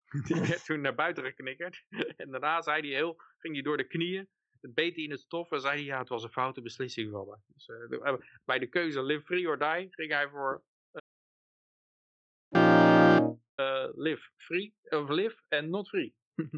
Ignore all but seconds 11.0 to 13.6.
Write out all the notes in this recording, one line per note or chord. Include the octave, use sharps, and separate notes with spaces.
A#2 F3 C#4 D#4 G4